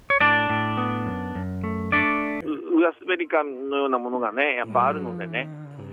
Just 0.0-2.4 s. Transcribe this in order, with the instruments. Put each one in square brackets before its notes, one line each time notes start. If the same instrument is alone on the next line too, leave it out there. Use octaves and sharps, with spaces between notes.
[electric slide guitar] C#5
A2 D4 D5
A2
B3
F#2
F#2
A3
A3 D4 D5